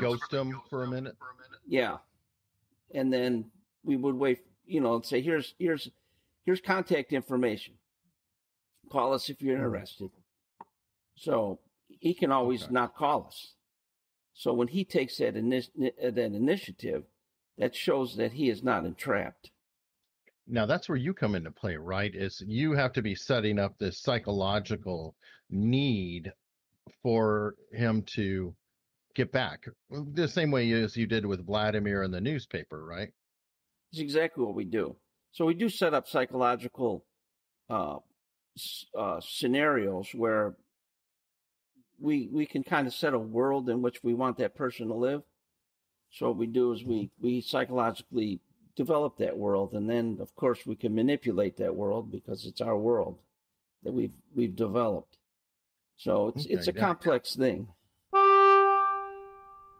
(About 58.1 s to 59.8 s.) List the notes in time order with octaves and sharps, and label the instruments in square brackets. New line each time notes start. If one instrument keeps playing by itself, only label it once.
[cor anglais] G4